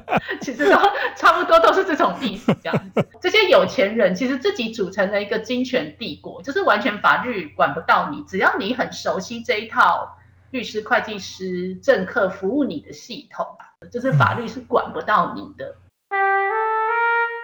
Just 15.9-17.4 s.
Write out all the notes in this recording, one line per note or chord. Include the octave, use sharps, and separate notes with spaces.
G4
A4
A#4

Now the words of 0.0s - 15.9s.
其实都差不多都是这种意思。这样子， 这些有钱人其实自己组成了一个金权帝国，就是完全法律管不到你，只要你很熟悉这一套律师、会计师、政客服务你的系统，就是法律是管不到你的。